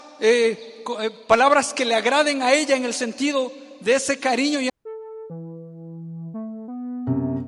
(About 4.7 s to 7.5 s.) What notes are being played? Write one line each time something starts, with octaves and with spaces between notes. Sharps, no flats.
A4
E3
A3
B3
F#2 C3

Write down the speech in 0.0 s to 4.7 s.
eh, eh, palabras que le agraden a ella en el sentido de ese cariño y